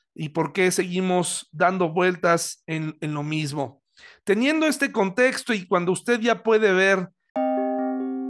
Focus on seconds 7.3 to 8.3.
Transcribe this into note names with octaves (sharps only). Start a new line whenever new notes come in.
C4 D#5 G5
G4
C4
G4